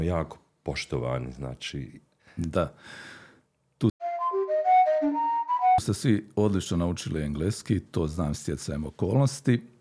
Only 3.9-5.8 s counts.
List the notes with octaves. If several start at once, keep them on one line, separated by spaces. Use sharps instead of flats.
F5
C6
G4
D#5
F#5
D#5
D4
A#5
B5
F#5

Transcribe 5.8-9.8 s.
ste svi odlično naučili engleski, to znam stjecajem okolnosti.